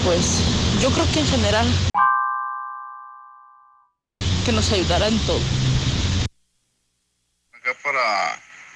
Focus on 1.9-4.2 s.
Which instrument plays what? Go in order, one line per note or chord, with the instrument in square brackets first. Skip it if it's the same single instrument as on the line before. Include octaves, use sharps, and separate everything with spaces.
[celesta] G#5 B5 C6 D6 G6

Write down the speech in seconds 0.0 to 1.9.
pues yo creo que en general